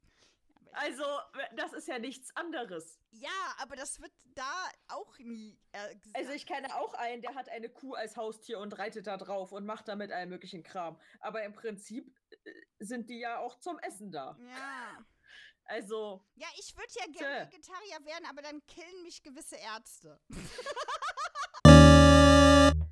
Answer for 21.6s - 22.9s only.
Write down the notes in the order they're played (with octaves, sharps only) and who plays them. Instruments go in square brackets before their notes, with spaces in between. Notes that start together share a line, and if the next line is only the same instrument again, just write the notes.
[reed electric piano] D#2 [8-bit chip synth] C#4 D5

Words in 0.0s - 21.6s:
Also, das ist ja nichts anderes. Ja, aber das wird da auch nie äh, gesagt. Also, ich kenne auch einen, der hat eine Kuh als Haustier und reitet da drauf und macht damit allen möglichen Kram. Aber im Prinzip äh, sind die ja auch zum Essen da. Ja. Also. Ja, ich würde ja gerne Vegetarier werden, aber dann killen mich gewisse Ärzte.